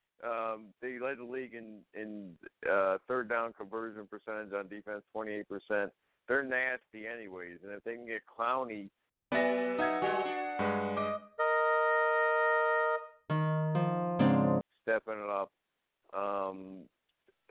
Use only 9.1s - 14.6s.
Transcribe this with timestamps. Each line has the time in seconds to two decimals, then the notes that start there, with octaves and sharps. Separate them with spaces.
9.32 F#3 B3 B4 D5 E5 A6 A#6
9.79 D#4 E5 F#5 D#6 G#6
10.02 F#3 G#3 F#4
10.25 D4
10.59 G2 G#3 B4
10.97 D#5 D6
11.39 A#4 D#5
13.30 D#3
13.75 F3
14.19 G#2 C#3 C4 D4